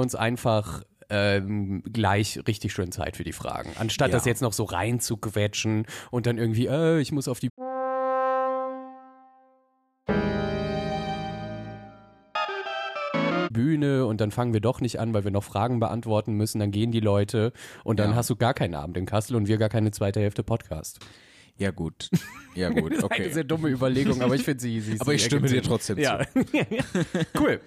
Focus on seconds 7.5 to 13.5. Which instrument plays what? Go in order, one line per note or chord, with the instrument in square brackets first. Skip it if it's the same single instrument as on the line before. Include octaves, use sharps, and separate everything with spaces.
[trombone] C4
[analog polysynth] A1 [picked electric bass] D#2 [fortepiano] G3 G#3 G4 [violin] D#5 G5
[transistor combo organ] D#5 F5 G#5 A5 D#6
G4
E5 G5
D5 E6
E3 A3 B3 C#4 C#5
F3 D#4 F4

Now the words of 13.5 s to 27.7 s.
Bühne und dann fangen wir doch nicht an, weil wir noch Fragen beantworten müssen, dann gehen die Leute und dann Ja. hast du gar keinen Abend in Kassel und wir gar keine zweite Hälfte Podcast. Ja, gut. Ja, gut, Eine okay. sehr dumme Überlegung, aber ich finde sie, sie Aber ich stimme dir trotzdem ja. cool.